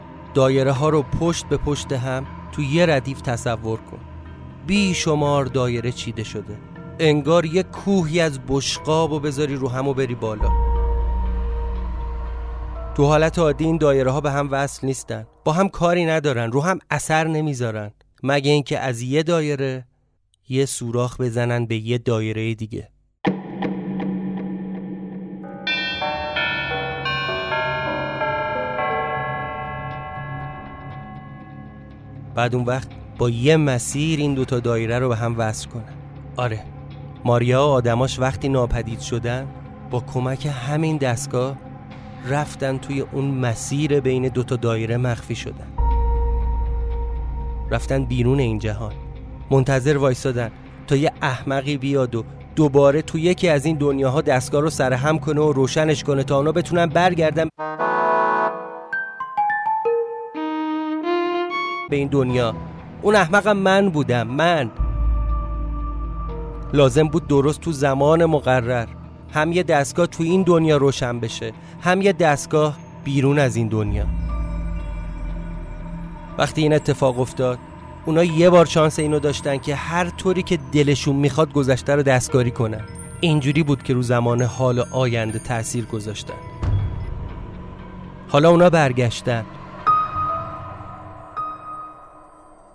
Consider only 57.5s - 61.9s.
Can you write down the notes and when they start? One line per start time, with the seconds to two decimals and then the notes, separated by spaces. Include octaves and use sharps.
57.59 D#3 D#4
57.79 E3 F#3 A3 B3 B4
58.93 G6
59.20 C6
59.37 G#5
59.50 A6
59.66 A5
59.85 A#4
60.35 D#4
61.04 F4
61.51 C#6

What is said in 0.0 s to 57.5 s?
دایره ها رو پشت به پشت هم تو یه ردیف تصور کن. بی شمار دایره چیده شده. انگار یه کوهی از بشقاب و بذاری رو هم و بری بالا. تو حالت عادی این دایره ها به هم وصل نیستن. با هم کاری ندارن. رو هم اثر نمی‌ذارن. مگه اینکه از یه دایره یه سوراخ بزنن به یه دایره دیگه. بعد اون وقت با یه مسیر این دوتا دایره رو به هم وصل کنن. آره. ماریا و آدماش وقتی ناپدید شدن با کمک همین دستگاه رفتن توی اون مسیر بین دوتا دایره مخفی شدن. رفتن بیرون این جهان. منتظر وایستادن تا یه احمقی بیاد و دوباره تو یکی از این دنیاها دستگاه رو سرهم کنه و روشنش کنه تا اونا بتونن برگردن